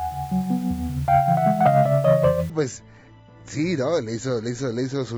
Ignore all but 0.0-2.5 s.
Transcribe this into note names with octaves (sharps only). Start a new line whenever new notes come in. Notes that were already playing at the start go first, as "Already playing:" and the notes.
Already playing: D#2 F#5 G#5
C#3
F#3
B3
D#2
C#3
C#3 F5 G5
E3
E5 F#5
G#3
F#5
C#3 D#5 F5
C#3 D5 E5
E3 C#5 D#5
F2 C5 D5